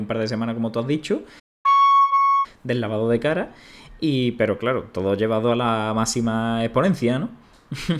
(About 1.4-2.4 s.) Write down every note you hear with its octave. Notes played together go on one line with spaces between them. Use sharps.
C#6
C#6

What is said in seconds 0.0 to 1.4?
un par de semanas, como tú has dicho,